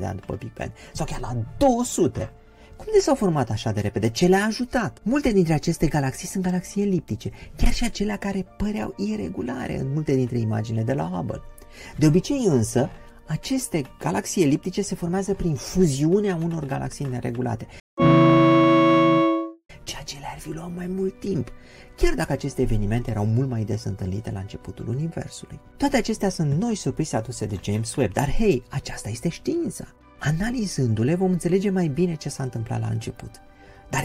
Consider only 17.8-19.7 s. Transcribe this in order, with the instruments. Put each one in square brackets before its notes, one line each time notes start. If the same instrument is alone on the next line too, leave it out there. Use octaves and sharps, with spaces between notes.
[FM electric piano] C#3 E3 B3 [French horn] E4 [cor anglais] C#5